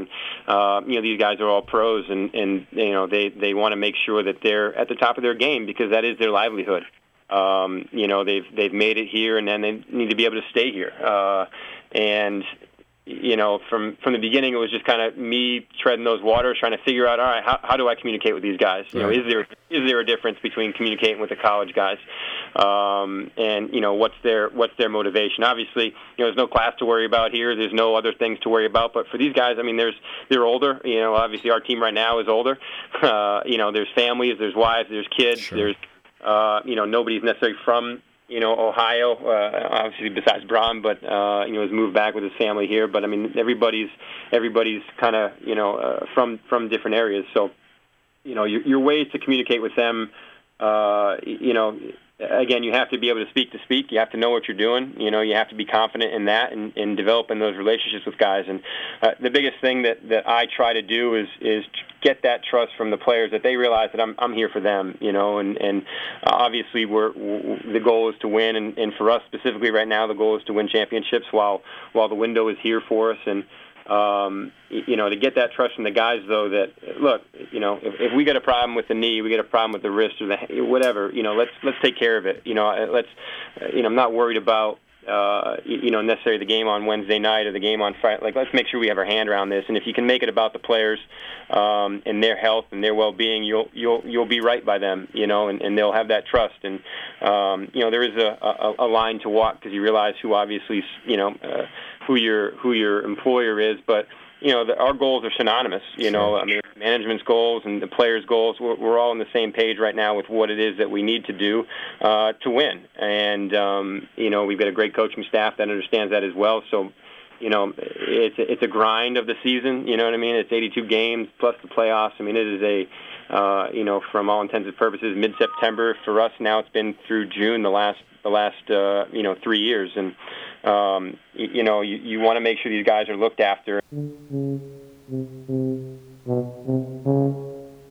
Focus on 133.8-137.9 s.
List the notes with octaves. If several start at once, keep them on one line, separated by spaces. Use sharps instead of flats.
D3
C#3
C3
C3
B2
C3
C#3